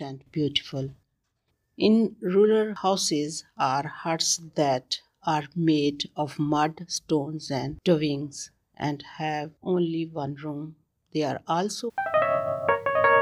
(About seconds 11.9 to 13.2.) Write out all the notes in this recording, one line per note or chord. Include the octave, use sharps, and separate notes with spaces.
G5
E5
D#5
C#5 E5
A#4 C#5
C#5
D#5
A#4 C#5